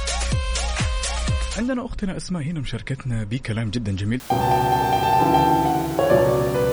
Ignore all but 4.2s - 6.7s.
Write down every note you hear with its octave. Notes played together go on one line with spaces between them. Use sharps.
C#2 B2 F#3 G5
A5
G5
A5
G5
A5
G5
A5
G5
D2 C#3 E3 A5
G5
F#5
C#5
C#2 B2 F#3 D5
B4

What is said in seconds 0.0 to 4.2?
عندنا أختنا أسماء هنا مشاركتنا بكلام جدا جميل.